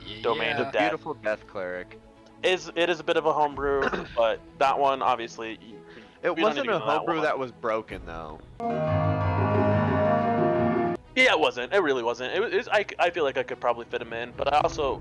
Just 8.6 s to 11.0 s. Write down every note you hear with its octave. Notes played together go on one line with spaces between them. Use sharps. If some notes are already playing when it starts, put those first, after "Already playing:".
Already playing: A#3
D#3
G#1
G#1
G#1
G#2
G#2
A#1
G#2
A#3
A#3
F3
A#2
F3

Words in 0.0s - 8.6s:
Domain the of Death. beautiful death cleric. Is it is a bit of a homebrew, but that one obviously. y- It wasn't a get into that homebrew that was broken though.